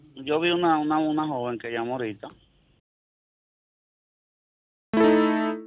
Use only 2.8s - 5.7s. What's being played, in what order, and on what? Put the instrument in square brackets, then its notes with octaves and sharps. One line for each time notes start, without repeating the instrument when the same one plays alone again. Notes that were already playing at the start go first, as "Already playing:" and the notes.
[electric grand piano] A3
E4
A4
D#4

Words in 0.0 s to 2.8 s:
Yo vi una, una, una joven que llamó ahorita